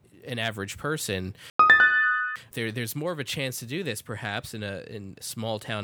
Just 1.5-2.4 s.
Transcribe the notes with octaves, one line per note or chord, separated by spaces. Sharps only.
D#6
A6
F#6